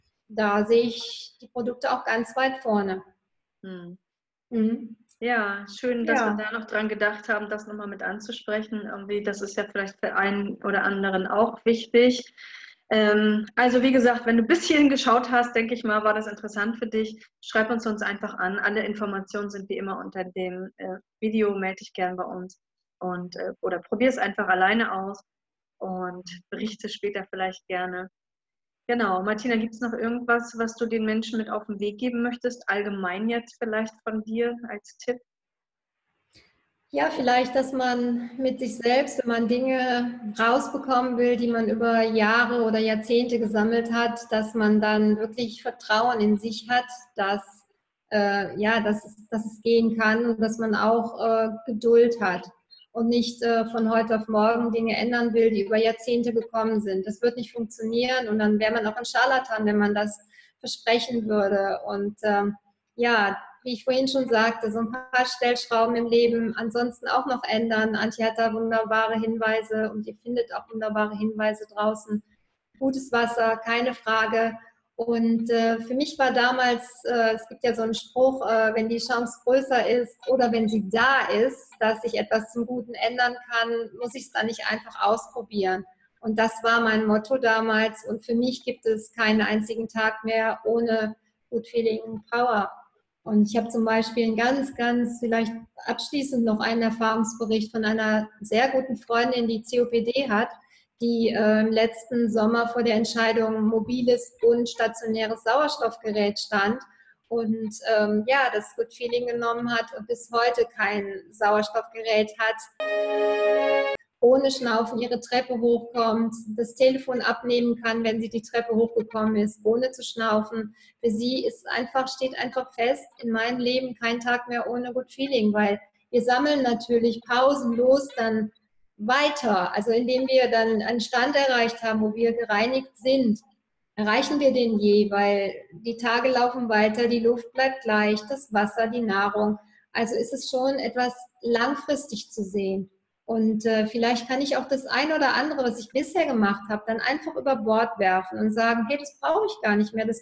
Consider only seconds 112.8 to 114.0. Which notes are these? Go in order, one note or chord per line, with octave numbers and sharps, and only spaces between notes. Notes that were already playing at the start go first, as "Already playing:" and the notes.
Already playing: C#4 G#4 D#5
D#5
C#5